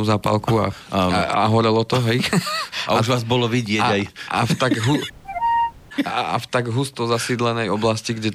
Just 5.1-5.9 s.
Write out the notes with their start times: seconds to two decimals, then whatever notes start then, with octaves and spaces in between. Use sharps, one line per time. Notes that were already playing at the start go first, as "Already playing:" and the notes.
5.26 G5
5.33 F5
5.39 A#5